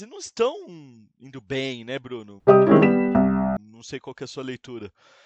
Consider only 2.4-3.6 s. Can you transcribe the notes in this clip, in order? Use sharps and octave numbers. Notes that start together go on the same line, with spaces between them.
C3 G3 G4 D#5 D#6
D#3 G3 G#3 C4 C#4 E4
G3 B3 B6 E7
C2